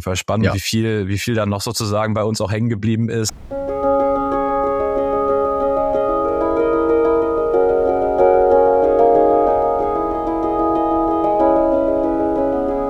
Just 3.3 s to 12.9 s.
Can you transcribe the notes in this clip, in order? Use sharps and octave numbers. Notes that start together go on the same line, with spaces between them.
C#4
G#4 C#5
C#4
G#4 C#5
C#4
G#4 C#5
C#4
G#4 C#5
G#3
C#4 G#4 D#5
G#3
C#4 G#4 D#5
G#3
C#4 G#4 D#5
G#3
C#4 G#4 D#5
E4
A#4 D#5
E4
A#4 D#5
E4
A#4 D#5
E4
A#4 D#5
G#3
C#4 F#4 A#4
G#3
C#4 F#4 A#4
G#3
C#4 F#4 A#4
G#3
C#4 F#4 A#4
A#3
D#4 G#4 C#5
A#3
D#4 G#4 C#5
A#3
D#4 G#4 C#5
A#3
D#4 G#4 C#5
E4
G#4 D#5
E4
G#4 D#5
E4
G#4 D#5
E4
G#4 D#5
G#3
C#4 E4 B4
G#3
C#4 E4 B4
G#3
C#4 E4 B4
G#3
C#4 E4 B4
B3
E4 G#4